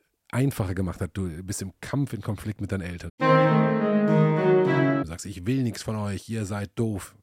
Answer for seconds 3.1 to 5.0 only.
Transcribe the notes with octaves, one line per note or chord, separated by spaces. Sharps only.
D#3 C4
A3
G#3
D#3
D#3 F#3
C#3 E4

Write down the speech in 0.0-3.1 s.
einfacher gemacht hat. Du bist im Kampf, in Konflikt mit deinen Eltern.